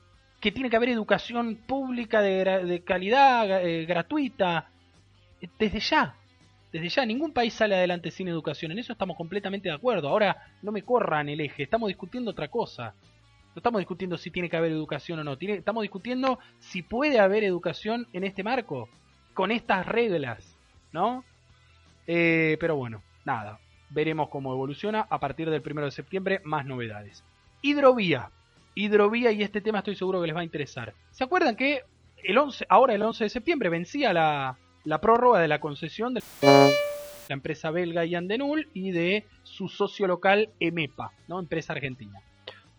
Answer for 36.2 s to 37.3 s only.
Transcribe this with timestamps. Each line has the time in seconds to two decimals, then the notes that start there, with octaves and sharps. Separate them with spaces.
36.43 C#3 D5